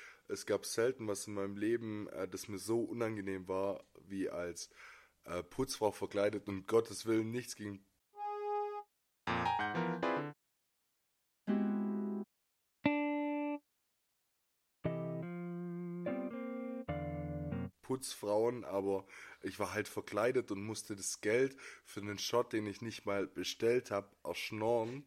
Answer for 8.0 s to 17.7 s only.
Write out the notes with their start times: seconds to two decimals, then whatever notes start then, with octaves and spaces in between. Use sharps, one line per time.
8.16 G#4
9.27 F2 A#2
9.45 G5 G#5 A#5
9.59 G#2 F#5 G6
9.74 E3 F3 B3 A#4
10.02 C4 E4 F4 G#4 B4 D5
10.16 D3
11.47 G#3 B3 C4 E4 F#4 G4
12.86 D4
14.85 C3 E3 E4 G4 A4 D#5
15.23 F3
16.06 G3 B3 C4 F4 D5
16.31 A#3 C4
16.88 E2 D3 D5 F5
17.51 F#2 C3 A#3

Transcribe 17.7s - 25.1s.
Putzfrauen, aber ich war halt verkleidet und musste das Geld für einen Shot, den ich nicht mal bestellt habe, erschnorren.